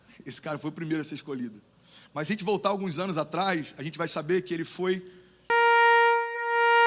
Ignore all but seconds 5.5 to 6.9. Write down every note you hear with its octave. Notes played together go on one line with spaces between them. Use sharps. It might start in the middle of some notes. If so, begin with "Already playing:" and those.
Already playing: A#4
A#4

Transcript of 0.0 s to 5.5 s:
esse cara foi o primeiro a ser escolhido. Mas se a gente voltar alguns anos atrás, a gente vai saber que ele foi